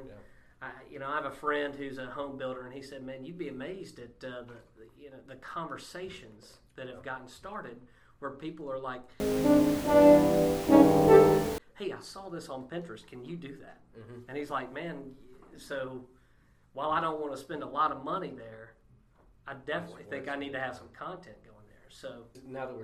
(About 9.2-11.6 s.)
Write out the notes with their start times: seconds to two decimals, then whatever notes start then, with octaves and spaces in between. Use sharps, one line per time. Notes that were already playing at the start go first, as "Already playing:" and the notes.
Already playing: G#2 D#3 G#3 C4
9.45 D4
9.86 G2 E3 G3 B3 D4
10.68 G2 D#3 G#3 C#4 D#4
11.08 G4 A4